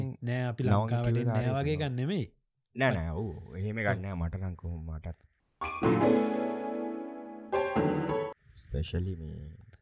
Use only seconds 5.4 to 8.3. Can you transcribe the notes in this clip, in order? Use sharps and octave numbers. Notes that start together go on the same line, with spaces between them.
C#6 D6 D7 D#7
F#2 A#2 D3 E3
A3 B3 C#4 D4 E4 G#4
G4 C5 C#5 G5 A5
E2 D3 D#3 F#3
A4 C#5 B5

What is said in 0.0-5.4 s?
නෑ අපි ලංකාවට නෑ වගේ ගන්නෙමයි නෑනෑ වූ එහෙම ගන්න මටනංකු මටත්